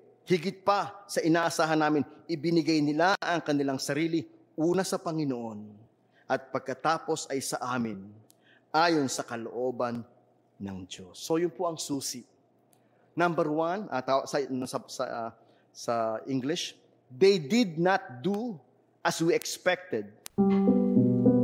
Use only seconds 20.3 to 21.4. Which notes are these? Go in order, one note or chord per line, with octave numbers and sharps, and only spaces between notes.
G3
B3
B2
B3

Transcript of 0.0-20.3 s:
higit pa sa inaasahan namin, ibinigay nila ang kanilang sarili una sa Panginoon at pagkatapos ay sa amin ayon sa kalooban ng Diyos. So yun po ang susi. Number one, uh, sa, sa, sa, uh, sa English, they did not do as we expected.